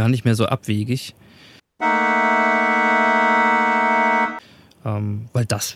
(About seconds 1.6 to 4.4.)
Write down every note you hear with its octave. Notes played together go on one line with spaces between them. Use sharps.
A3 A#3 D#4 E5 F#5